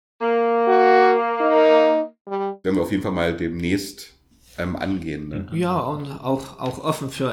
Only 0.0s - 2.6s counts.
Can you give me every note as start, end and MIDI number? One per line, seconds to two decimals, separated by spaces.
0.21 2.05 58
0.67 1.15 66
1.41 2.02 63
2.27 2.49 55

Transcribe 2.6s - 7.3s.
werden wir auf jeden Fall mal demnächst ähm, angehen. Ne? Ja, und auch, auch offen für